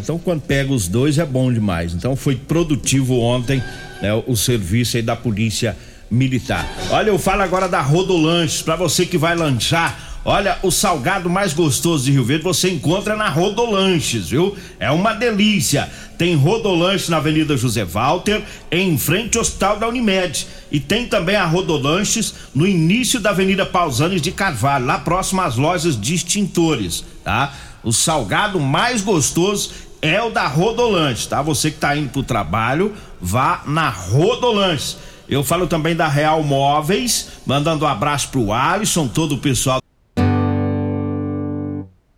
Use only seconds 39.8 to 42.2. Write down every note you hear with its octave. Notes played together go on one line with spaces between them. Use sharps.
G2 D3 B3